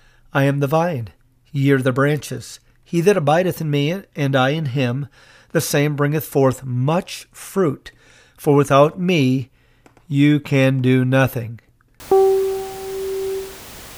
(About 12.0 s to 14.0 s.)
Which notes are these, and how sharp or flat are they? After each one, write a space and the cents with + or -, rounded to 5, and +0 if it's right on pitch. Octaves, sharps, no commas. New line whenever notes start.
G4 -30